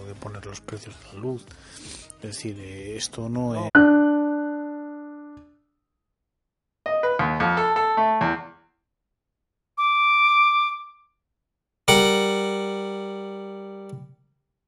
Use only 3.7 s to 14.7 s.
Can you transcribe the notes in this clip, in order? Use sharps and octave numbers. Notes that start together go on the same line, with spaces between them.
D4 F#6
D#5
B4
D#2
F2
A4
A4
A3
E2
D6
G3 A#4 F#5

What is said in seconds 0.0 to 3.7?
de poner los precios de la luz. Es decir, esto no, No.